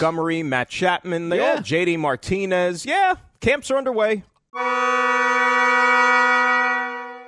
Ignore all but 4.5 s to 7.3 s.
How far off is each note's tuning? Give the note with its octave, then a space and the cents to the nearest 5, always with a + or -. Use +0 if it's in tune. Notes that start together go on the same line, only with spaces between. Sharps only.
B3 +30 B4 -40 C#6 +45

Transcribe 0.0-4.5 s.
Montgomery, Matt Chapman, they Yeah. all, JD Martinez. Yeah, camps are underway.